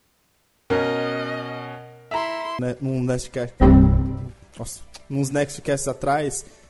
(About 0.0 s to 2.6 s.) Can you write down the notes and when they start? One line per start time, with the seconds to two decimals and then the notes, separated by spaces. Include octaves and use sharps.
0.70 B2 C#4 A#4 D#5
2.11 E4 E5 A#5 C6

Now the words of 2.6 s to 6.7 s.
no Nestcast nossa, nos Nextcasts atrás,